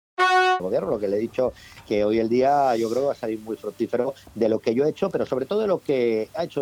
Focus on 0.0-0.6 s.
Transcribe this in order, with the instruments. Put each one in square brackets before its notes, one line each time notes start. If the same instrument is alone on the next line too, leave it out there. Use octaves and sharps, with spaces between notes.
[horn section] F#4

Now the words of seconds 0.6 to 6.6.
Gobierno, lo que le he dicho que hoy el día yo creo que va a salir muy fructífero de lo que yo he hecho, pero sobre todo de lo que ha hecho